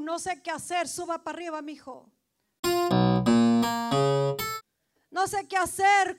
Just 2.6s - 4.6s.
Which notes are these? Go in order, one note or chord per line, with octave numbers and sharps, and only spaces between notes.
F4
B1
A#2
A#3
C#3
A4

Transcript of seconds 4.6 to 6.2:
No sé qué hacer.